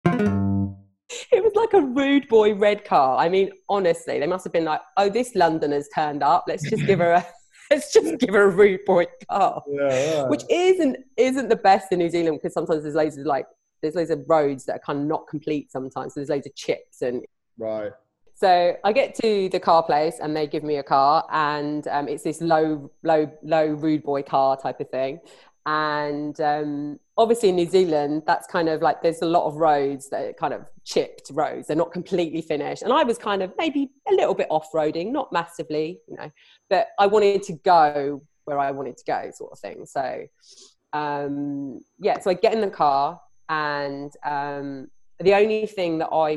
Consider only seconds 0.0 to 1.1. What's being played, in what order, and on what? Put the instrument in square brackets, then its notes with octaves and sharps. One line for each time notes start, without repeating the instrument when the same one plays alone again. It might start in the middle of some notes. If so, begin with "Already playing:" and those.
[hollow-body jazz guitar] F3
B3
G#3
G2